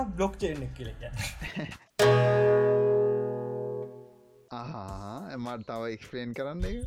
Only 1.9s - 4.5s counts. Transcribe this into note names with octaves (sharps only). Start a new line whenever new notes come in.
B2 G#3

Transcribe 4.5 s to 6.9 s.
එමට තව එක්ස්පලේන් කරන්න